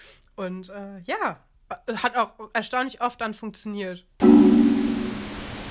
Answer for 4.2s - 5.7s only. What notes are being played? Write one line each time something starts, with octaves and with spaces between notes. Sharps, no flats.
G#3 A#3 C#4 D4 F#4